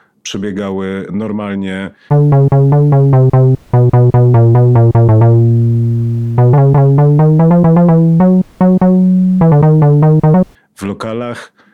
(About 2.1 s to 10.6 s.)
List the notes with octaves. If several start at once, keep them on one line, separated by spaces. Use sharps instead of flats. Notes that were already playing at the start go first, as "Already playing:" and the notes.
D3
C#3
C#3
D3
C#3
C3
C3
B2
B2
B2
A#2
B2
A#2
A#2
A2
A#2
B2
D3
C#3
D3
C#3
D3
D#3
E3
F3
E3
F3
E3
F#3
F#3
F#3
E3
D3
D#3
D3
D#3
D#3
F#3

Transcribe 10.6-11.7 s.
w lokalach,